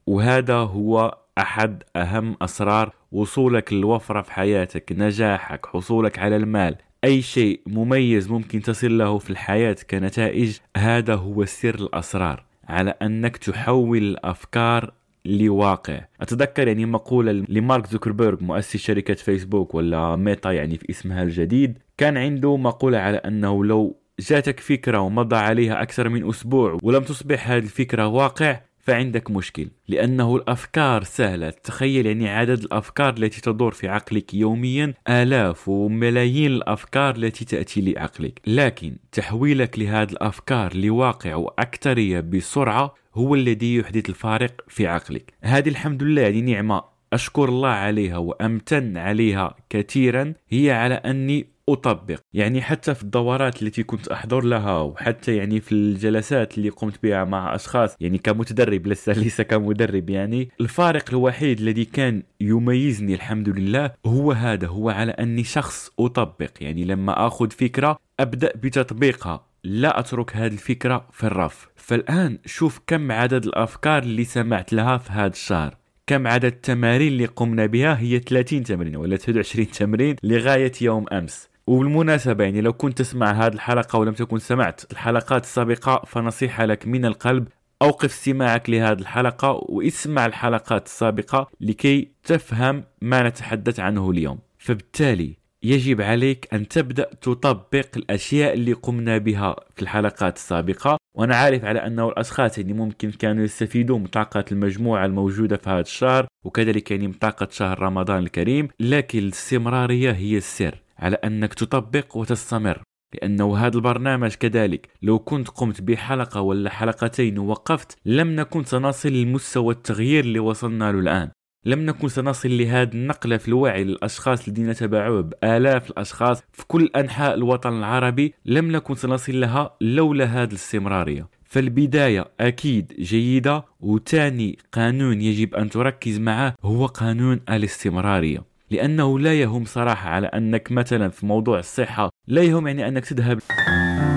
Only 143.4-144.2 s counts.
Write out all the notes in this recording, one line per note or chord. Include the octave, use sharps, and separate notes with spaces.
A#6
A6
F2 G#6
D3 F3